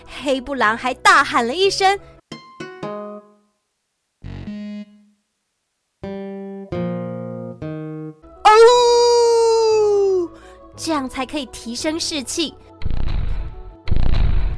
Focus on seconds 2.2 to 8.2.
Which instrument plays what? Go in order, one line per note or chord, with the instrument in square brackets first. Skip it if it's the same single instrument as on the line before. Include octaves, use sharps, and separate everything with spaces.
[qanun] C6
F#4
G#3
[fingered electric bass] F#1
G#3
[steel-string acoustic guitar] G3
A#2 F3
D#3